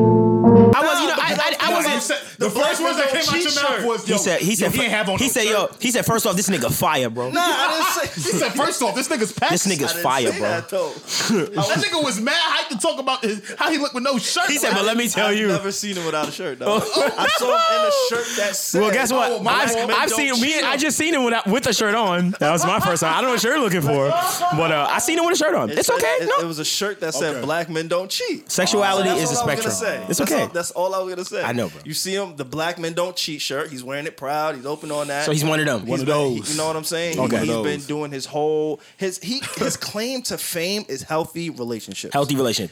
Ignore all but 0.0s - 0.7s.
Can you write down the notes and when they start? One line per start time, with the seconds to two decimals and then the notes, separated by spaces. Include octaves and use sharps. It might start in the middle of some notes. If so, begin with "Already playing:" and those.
Already playing: A#2 F3 A3
0.44 A2 G3 A#3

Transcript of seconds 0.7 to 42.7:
I was, you know, I, I, I wasn't. you said, the, the first words that came out your mouth was He said, he yo, said, he ain't have on he no said, shirt. yo, he said, first off, this nigga fire, bro. Nah, I didn't say. He said, first off, this nigga's pecs. This nigga's fire, bro. That, though. that nigga was mad hyped to talk about his, how he looked with no shirt. He said, but let me tell you, I've you. never seen him without a shirt, though. I saw him in a shirt that said. Well, guess what? "Oh, I've, black men I've don't seen me. I just seen him with a shirt on. That was my first time. I don't know what you're looking for, but uh, I seen him with a shirt on. It It's said- okay. It, No, it was a shirt that said Okay. "Black men don't cheat." Sexuality That's is a all I was spectrum. gonna say. It's That's okay. all, that's all I was gonna say. I know, bro. You see him, the "Black men don't cheat" shirt. He's wearing it proud. He's open on that. So he's one of them. He's One of been- those. you know what I'm saying? Okay. He, has One of been those. doing his whole his he his claim to fame is healthy relationships. Healthy relationship.